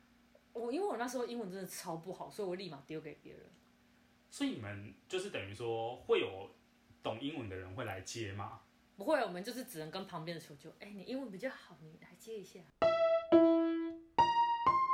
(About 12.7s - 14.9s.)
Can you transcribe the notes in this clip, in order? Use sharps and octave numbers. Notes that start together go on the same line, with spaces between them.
E5
E4
A#5
C6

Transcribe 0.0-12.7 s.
我因为我那时候英文真的超不好，所以我立马丢给别人。所以你们就是等于说会有。懂英文的人会来接吗？不会，我们就是只能跟旁边的求救。哎，你英文比较好，你来接一下。